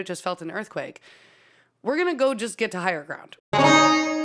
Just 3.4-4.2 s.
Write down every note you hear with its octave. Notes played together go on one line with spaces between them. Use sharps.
G#3
C#4
D#4